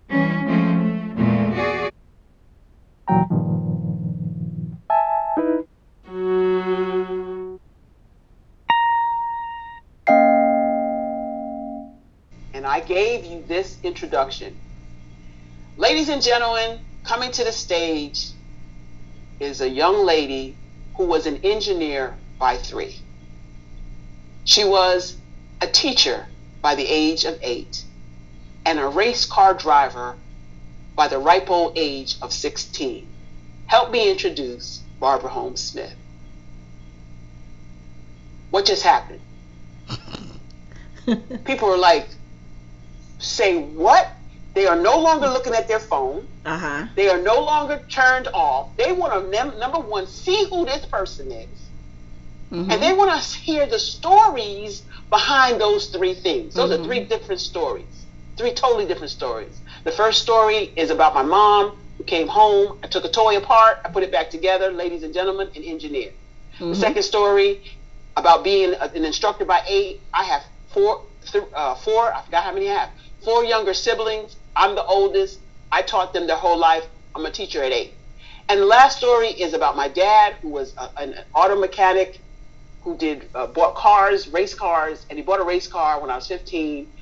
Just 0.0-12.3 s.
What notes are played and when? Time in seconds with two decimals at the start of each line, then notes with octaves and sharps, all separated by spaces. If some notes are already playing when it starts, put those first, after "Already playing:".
0.12 E3 G3 C#4
0.45 F3 G#3 A3 C4 C#4
0.79 A3
1.17 E2 A#2 G#3 A3
1.56 F#4 G#4 D5
3.08 D#2 A#2 E3 F#3 G5 A#5
3.30 G2 A#2 D#3 F3
4.90 E5 G#5 A5
5.37 D#4 E4 B4
6.09 F#3 F#4
8.70 A#5
10.07 A#3 C#4 D#5 F5 G5 C7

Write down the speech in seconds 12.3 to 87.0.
and I gave you this introduction. Ladies and gentlemen, coming to the stage is a young lady who was an engineer by three. She was a teacher by the age of eight and a race car driver by the ripe old age of 16. Help me introduce Barbara Holmes Smith. What just happened? people are like, say what they are no longer looking at their phone. Uh-huh. They are no longer turned off. They want to number one see who this person is, mm-hmm. and they want to hear the stories behind those three things. Those mm-hmm. are three different stories, three totally different stories. The first story is about my mom who came home. I took a toy apart. I put it back together, ladies and gentlemen, an engineer. Mm-hmm. The second story about being an instructor by eight. I have four, th- uh, four. I forgot how many I have. Four younger siblings. I'm the oldest. I taught them their whole life. I'm a teacher at eight. And the last story is about my dad, who was a, an auto mechanic, who did uh, bought cars, race cars, and he bought a race car when I was 15,